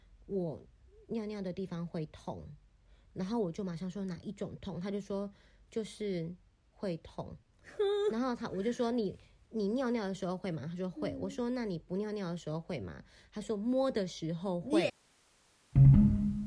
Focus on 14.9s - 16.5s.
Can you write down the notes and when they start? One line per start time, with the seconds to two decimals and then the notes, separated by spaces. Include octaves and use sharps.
15.75 C#3
15.85 C#4
15.94 G#3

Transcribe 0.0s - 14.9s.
我尿尿的地方会痛。”然后我就马上说：“哪一种痛？”他就说：“就是会痛。”然后他我就说：“你你尿尿的时候会吗？”他说：“会。”我说：“那你不尿尿的时候会吗？”他说：“摸的时候会，